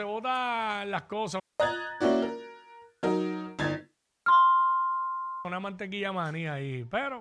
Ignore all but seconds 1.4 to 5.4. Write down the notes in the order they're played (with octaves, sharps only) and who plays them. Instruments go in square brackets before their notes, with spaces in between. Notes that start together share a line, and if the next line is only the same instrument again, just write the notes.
[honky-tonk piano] D#5 A#5 F#6 G#6 A6
A#3 C#4 E4 F#4 D5
A#4
F#3 D#4 A#4
G1 D#4 G#6 A6
[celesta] C6 F6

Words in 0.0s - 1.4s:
votan las cosas,